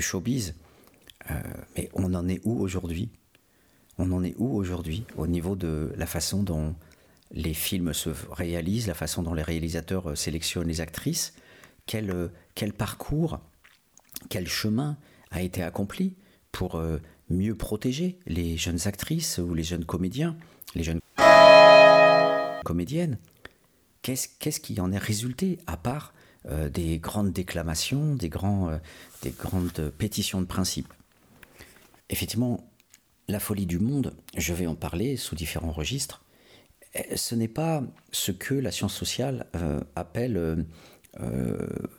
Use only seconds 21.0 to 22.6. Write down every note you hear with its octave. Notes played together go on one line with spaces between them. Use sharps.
C#3 E3 D#5 G#5